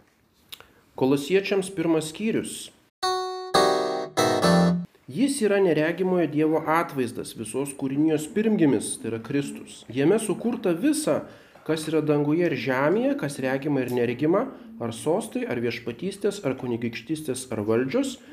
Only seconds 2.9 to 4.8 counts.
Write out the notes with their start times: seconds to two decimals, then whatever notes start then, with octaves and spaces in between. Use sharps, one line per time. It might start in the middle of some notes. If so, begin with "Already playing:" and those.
3.03 F#4
3.54 C3 D#3 G3 D#4 F#4 G#4
4.17 G#2 B2 D#3 D#4 E5
4.42 F2 D#3 G3 A3 A4 D5